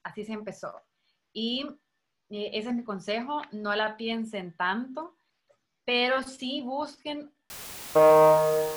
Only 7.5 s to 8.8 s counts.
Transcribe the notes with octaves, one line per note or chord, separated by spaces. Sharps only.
D#3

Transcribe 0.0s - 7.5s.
Así se empezó. Y eh, ese es mi consejo, no la piensen tanto, pero sí busquen